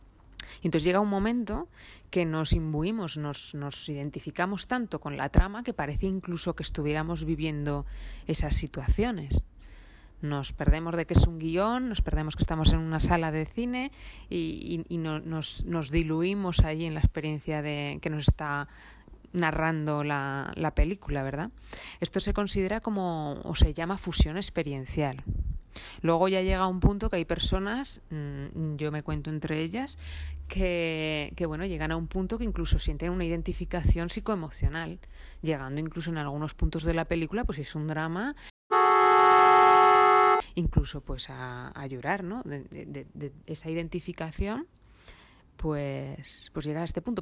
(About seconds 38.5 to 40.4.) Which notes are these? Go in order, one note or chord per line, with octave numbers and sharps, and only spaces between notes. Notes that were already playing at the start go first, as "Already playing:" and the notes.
F#4 G#4 A4